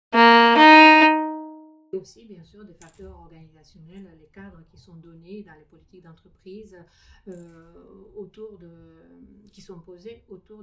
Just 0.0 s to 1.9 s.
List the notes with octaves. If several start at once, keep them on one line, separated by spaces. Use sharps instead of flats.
A#3
D#4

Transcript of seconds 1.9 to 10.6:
aussi, bien sûr, des facteurs organisationnels, les cadres qui sont donnés dans les politiques d'entreprise autour de, qui sont posés autour